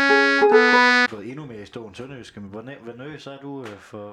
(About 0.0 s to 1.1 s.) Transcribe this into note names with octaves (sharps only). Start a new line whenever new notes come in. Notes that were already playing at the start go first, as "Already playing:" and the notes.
Already playing: C#4
G#4
G#4
B3 A4
B4